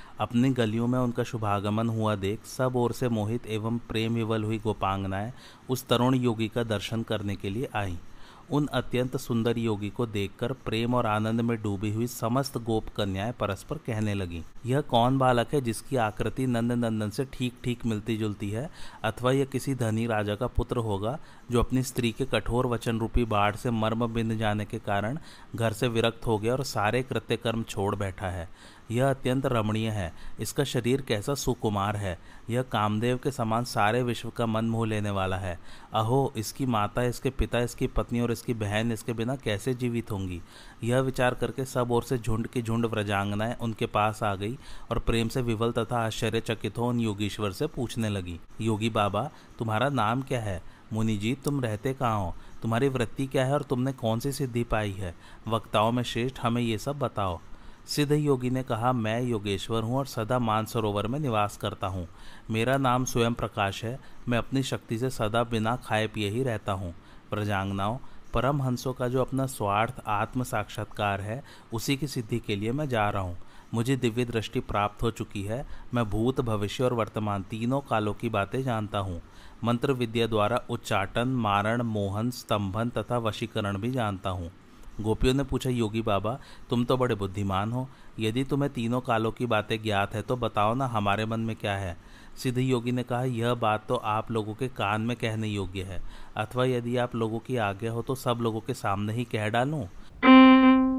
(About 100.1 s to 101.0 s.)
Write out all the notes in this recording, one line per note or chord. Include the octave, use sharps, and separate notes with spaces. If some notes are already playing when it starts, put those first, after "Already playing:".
C4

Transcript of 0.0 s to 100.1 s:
अपनी गलियों में उनका शुभागमन हुआ देख, सब ओर से मोहित एवं प्रेम विवल हुई गोपांगनाएँ उस तरुण योगी का दर्शन करने के लिए आईं। उन अत्यंत सुंदर योगी को देखकर प्रेम और आनंद में डूबी हुई समस्त गोप कन्याएँ परस्पर कहने लगी, यह कौन बालक है जिसकी आकृति नंद नंदन से ठीक ठीक मिलती जुलती है? अथवा यह किसी धनी राजा का पुत्र होगा जो अपनी स्त्री के कठोर वचन रूपी बाढ़ से मर्म बिंद जाने के कारण घर से विरक्त हो गया और सारे कृत्य कर्म छोड़ बैठा है? यह अत्यंत रमणीय है। इसका शरीर कैसा सुकुमार है। यह कामदेव के समान सारे विश्व का मन मोह लेने वाला है। अहो, इसकी माता, इसके पिता, इसकी पत्नी और इसकी बहन इसके बिना कैसे जीवित होंगी? यह विचार करके सब ओर से झुंड की झुंड व्रजांगनाएँ उनके पास आ गई और प्रेम से विवल तथा आश्चर्यचकित हो उन योगीश्वर से पूछने लगी। योगी बाबा, तुम्हारा नाम क्या है? मुनि जी तुम रहते कहाँ हो? तुम्हारी वृत्ति क्या है और तुमने कौन सी सिद्धि पाई है? वक्ताओं में श्रेष्ठ हमें ये सब बताओ। सिद्ध योगी ने कहा, मैं योगेश्वर हूँ और सदा मानसरोवर में निवास करता हूँ। मेरा नाम स्वयं प्रकाश है। मैं अपनी शक्ति से सदा बिना खाए पिए ही रहता हूँ। प्रजांगनाओं परम हंसों का जो अपना स्वार्थ, आत्म साक्षात्कार है, उसी की सिद्धि के लिए मैं जा रहा हूँ। मुझे दिव्य दृष्टि प्राप्त हो चुकी है। मैं भूत, भविष्य और वर्तमान तीनों कालों की बातें जानता हूँ। मंत्र विद्या द्वारा उच्चाटन, मारण, मोहन, स्तंभन तथा वशीकरण भी जानता हूँ। गोपियों ने पूछा, योगी बाबा, तुम तो बड़े बुद्धिमान हो। यदि तुम्हें तीनों कालों की बातें ज्ञात है तो बताओ ना हमारे मन में क्या है? सिद्ध योगी ने कहा, यह बात तो आप लोगों के कान में कहने योग्य है। अथवा यदि आप लोगों की आज्ञा हो तो सब लोगों के सामने ही कह डालूं?